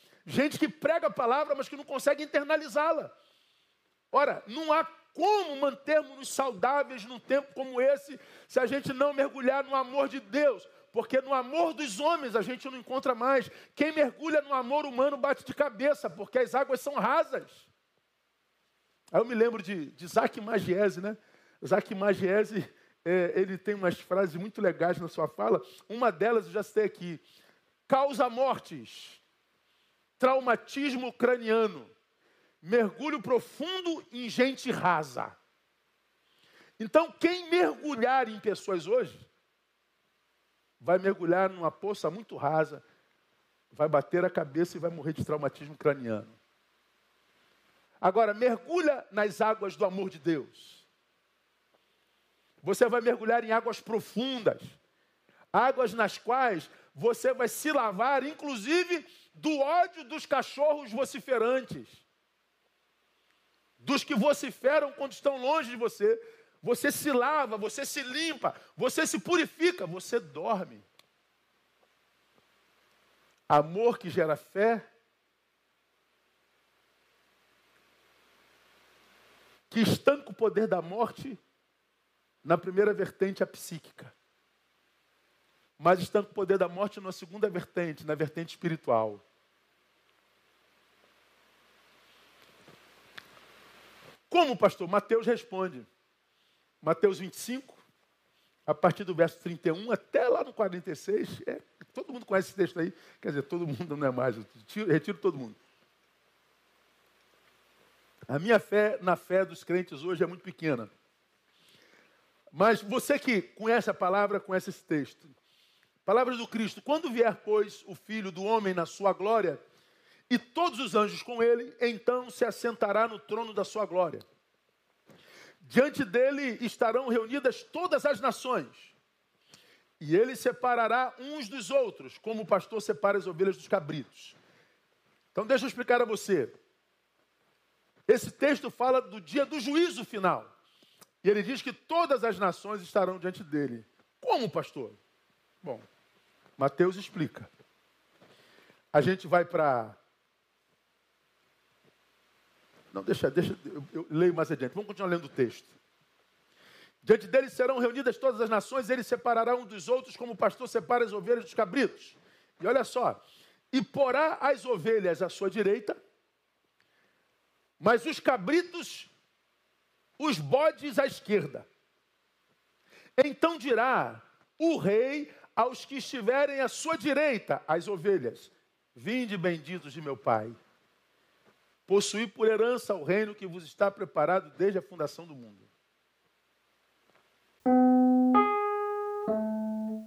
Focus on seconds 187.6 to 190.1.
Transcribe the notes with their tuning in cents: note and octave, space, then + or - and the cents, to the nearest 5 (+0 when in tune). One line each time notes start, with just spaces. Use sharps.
B3 +45
G#4 -10
A3 -20